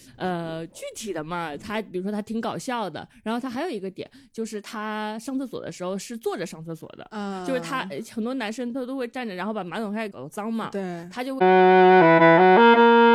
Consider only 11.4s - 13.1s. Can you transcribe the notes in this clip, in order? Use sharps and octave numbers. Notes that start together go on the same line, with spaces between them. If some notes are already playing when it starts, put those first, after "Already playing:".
Already playing: F#3
E3
E3
F#3
A#3
A#3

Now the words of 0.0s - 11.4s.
呃，具体的嘛，他比如说他挺搞笑的，然后他还有一个点就是他上厕所的时候是坐着上厕所的，就是他很多男生他都会站着，然后把马桶盖搞脏嘛，对，他就。